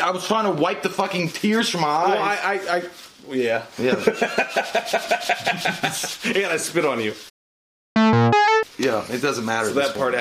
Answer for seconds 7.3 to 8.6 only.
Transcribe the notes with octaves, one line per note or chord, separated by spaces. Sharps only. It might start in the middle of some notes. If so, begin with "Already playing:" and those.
A3
A#2
G#4
A4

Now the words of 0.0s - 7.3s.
I was trying to wipe the fucking tears from my eyes. Well, I, I, I yeah, yeah, yeah, I spit on you.